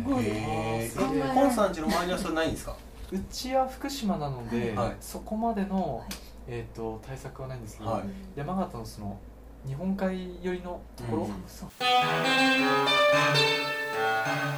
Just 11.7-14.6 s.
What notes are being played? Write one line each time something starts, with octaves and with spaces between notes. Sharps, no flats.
B3
D#2
C4
C4
C#3
D5
C#3
A4
A2
C#3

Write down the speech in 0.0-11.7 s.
すごい。へえ考えコンさんちの周りはそれないんですか？うちは福島なので、はい。そこまでの、はいえー、と対策はないんですけど、はい。山形のその日本海寄りのところ